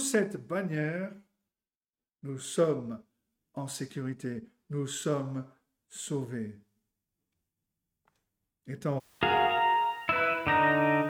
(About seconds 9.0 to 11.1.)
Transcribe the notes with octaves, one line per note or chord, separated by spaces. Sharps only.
F#4 G#4 A#4 F5
A#5
E4 B4
D3 D#4 A#5